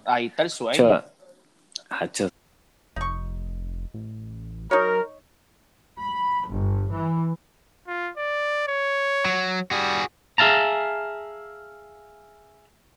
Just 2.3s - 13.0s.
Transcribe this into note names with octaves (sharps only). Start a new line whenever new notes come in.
F1 D#4 C#6
A1
F#3 D#4 A#4 C#5
B5
G1
E3
F4
D5
C#5
F#3
G3 F#4 G#4
G#4 E5 F5 A5 A#5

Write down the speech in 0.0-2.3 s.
Ahí está el sueño. Hacho,